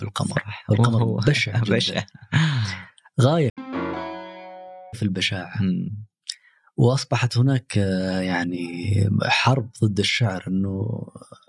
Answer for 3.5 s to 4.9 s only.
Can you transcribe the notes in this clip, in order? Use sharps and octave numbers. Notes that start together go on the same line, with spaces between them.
C4
F2 C#4 E4 F#4 A#4
E4 C#5 F#5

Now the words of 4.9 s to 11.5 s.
في البشاعة. وأصبحت هناك يعني حرب ضد الشعر إنه